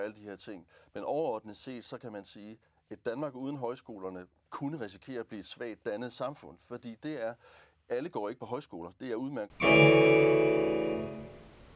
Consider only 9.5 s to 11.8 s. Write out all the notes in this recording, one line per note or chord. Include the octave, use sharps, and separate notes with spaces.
D2 C#3 E3 C#6 D6